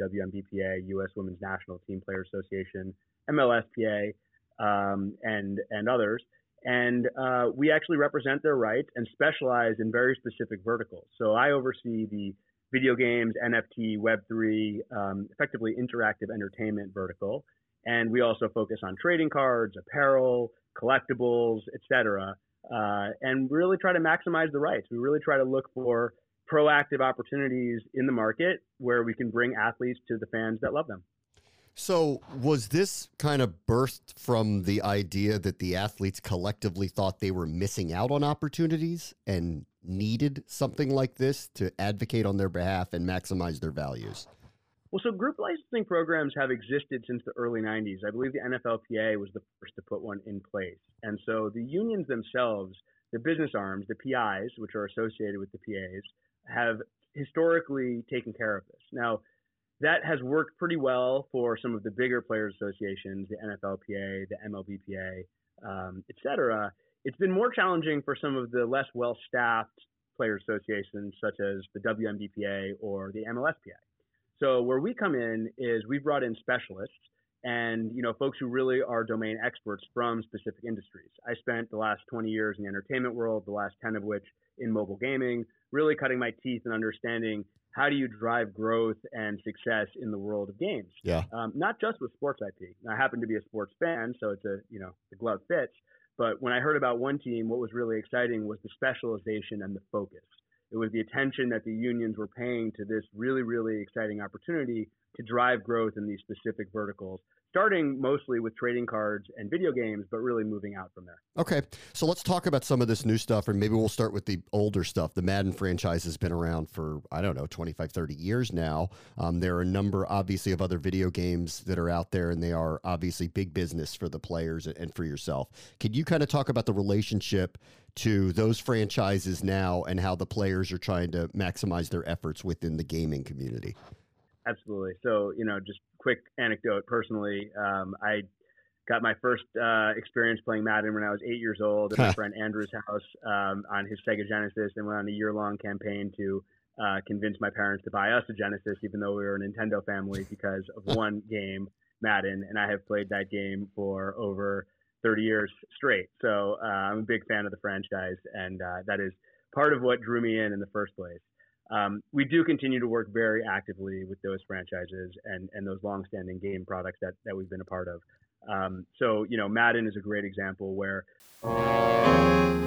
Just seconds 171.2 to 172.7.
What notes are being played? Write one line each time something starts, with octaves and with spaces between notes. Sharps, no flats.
F1 F#2 A#2 C#5
D#2 F3 C4 G#4